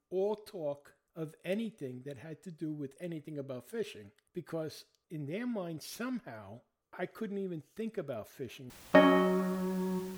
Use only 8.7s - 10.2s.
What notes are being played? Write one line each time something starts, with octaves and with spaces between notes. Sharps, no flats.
F#3 C#4 D#5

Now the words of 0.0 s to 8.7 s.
all talk of anything that had to do with anything about fishing because in their mind, somehow, I couldn't even think about fishing